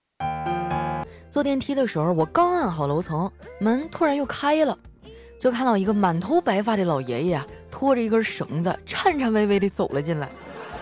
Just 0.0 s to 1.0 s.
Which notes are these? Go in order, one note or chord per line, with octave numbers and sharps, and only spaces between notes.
D#2 G5
F3 G5
D#2 G#5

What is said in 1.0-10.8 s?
坐电梯的时候，我刚按好楼层，门突然又开了。就看到一个满头白发的老爷爷啊，拖着一根绳子，颤颤巍巍地走了进来。